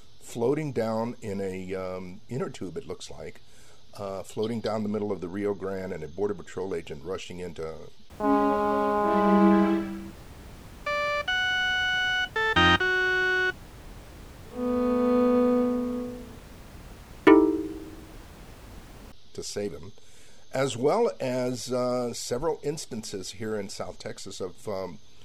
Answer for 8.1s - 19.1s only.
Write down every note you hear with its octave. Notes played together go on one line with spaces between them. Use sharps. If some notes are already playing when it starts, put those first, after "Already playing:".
G#3 C#4
G3 E4
D5
F#5
A4
F2 D#4 G5 A#5
F#4
A3 B3
D#4 E4 G4 A4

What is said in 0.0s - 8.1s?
floating down in a um, inner tube, it looks like, uh, floating down the middle of the Rio Grande and a Border Patrol agent rushing in to,